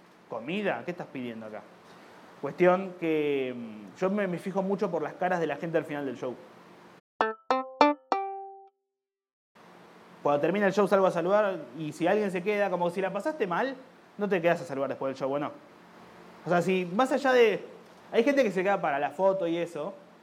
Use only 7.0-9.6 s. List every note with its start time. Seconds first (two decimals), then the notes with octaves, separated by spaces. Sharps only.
7.21 A3
7.50 C4
7.81 D4
8.12 G4